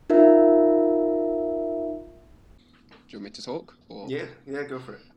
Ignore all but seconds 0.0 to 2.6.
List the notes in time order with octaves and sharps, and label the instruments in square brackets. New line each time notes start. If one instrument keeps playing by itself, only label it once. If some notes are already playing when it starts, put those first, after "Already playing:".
[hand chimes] D#4 F4 A#4 E5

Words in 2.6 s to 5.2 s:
Do you want me to talk? Or Yeah, yeah, go for it.